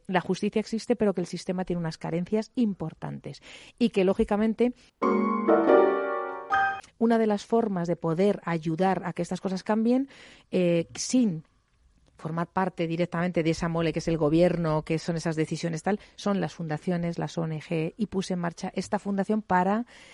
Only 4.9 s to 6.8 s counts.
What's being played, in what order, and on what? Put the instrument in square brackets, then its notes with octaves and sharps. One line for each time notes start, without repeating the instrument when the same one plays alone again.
[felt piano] G#3 A#3 C#4 F#4 C6 C#6
E4 A4 A#4 D5 D#5 F#5
C#4 F#4 G4 A#4 D5
G5 D#6 G6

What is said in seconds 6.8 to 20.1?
una de las formas de poder ayudar a que estas cosas cambien eh, sin formar parte directamente de esa mole que es el gobierno, que son esas decisiones tal, son las fundaciones, las ONG, y puse en marcha esta fundación para